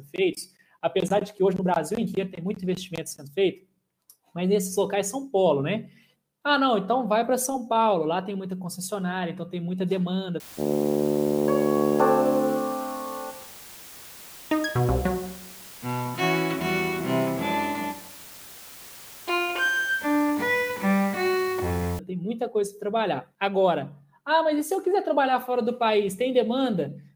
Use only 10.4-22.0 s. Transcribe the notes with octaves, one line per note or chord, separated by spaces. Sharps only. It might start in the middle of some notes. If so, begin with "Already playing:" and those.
D2
C#5
A3 C4 D4
D#4
G#6
B2
C2
F#3
B2
E3 C#4 F#4
E2 G3 F#4
C3 E3 G3
F#2 G#3 D4
F4
G6
D4
B4
G3
F#4
F2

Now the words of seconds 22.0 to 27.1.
tem muita coisa para trabalhar. Agora, ah, mas e se eu quiser trabalhar fora do país, tem demanda?